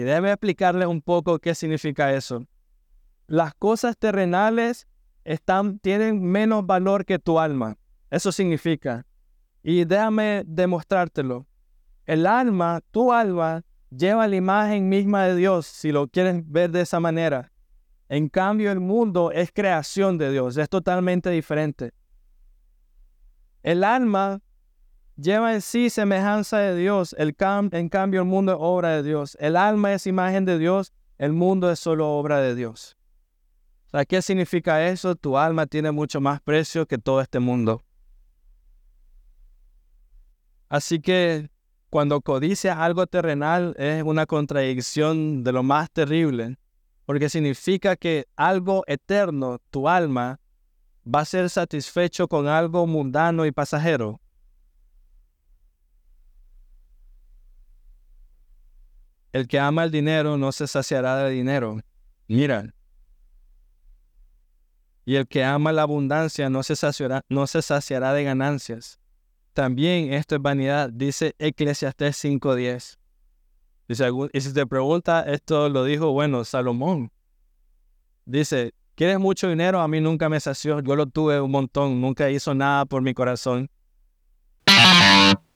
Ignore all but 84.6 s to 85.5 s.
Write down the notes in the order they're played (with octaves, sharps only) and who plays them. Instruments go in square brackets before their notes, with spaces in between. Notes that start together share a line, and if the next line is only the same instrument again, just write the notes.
[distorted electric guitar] G3
A#2
F#3
F3
G2